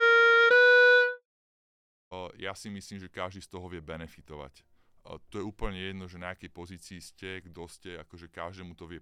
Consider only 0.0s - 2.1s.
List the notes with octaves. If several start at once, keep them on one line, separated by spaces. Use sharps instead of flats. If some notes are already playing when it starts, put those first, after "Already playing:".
Already playing: A#4
B4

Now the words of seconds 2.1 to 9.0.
ja si myslím, že každý z toho vie benefitovať. To je úplne jedno, že na akej pozícii ste, kto ste, akože každému to vie